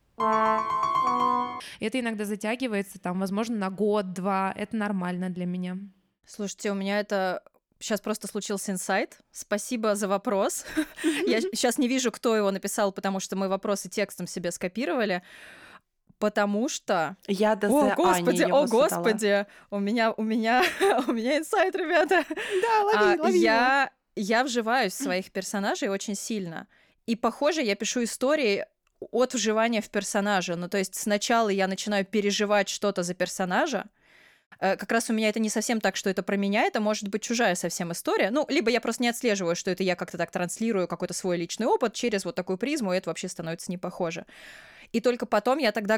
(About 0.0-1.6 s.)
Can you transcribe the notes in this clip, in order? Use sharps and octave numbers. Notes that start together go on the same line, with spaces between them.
A3 C6
C#6
C6
C#6
C6
C#6
C6
B3 C#6
C6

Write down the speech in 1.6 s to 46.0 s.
Это иногда затягивается, там, возможно, на год-два. Это нормально для меня. Слушайте, у меня это сейчас просто случился инсайт. Спасибо за вопрос. Я сейчас не вижу, кто его написал, потому что мы вопросы текстом себе скопировали потому что... Я до О, господи, о, господи, у меня, у меня, у меня инсайт, ребята. Да, лови, а, лови я, я вживаюсь в своих персонажей очень сильно. И, похоже, я пишу истории от вживания в персонажа. Ну, то есть сначала я начинаю переживать что-то за персонажа, как раз у меня это не совсем так, что это про меня, это может быть чужая совсем история. Ну, либо я просто не отслеживаю, что это я как-то так транслирую какой-то свой личный опыт через вот такую призму, и это вообще становится не похоже. И только потом я тогда